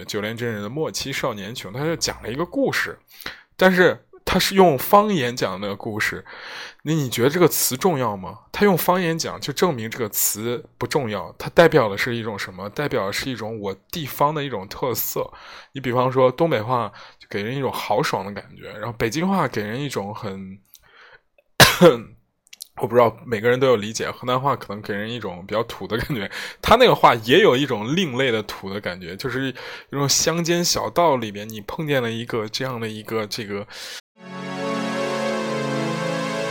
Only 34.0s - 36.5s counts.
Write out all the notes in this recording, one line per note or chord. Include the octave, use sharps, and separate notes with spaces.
C#3 F#3 A3 C#5
C5
C#3 E3 A3 C5
C#5